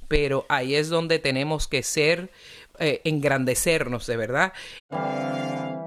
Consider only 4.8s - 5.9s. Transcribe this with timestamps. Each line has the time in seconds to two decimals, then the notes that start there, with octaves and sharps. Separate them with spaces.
4.92 D3 E3 G3 C4 F5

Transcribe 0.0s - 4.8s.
Pero ahí es donde tenemos que ser, eh, engrandecernos de verdad